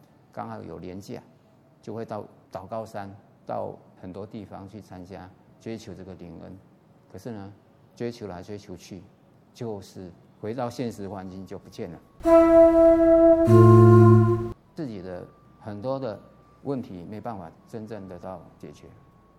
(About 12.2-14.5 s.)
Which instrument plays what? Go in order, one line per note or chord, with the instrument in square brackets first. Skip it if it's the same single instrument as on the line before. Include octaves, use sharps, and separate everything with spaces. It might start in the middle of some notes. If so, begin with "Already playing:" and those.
[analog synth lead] E4 [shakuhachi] E5
[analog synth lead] A2 [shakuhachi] F4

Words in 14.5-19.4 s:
自己的很多的问题没办法真正得到解决。